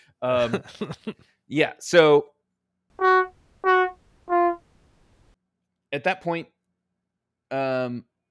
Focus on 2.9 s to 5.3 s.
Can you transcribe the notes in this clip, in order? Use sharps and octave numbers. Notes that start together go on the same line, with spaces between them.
F#4
F#4
F4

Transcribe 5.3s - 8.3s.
at that point um